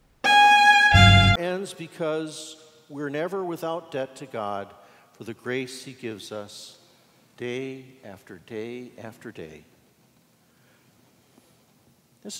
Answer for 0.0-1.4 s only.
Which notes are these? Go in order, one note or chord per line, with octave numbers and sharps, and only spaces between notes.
G#5
F#1 G2 F#3 F5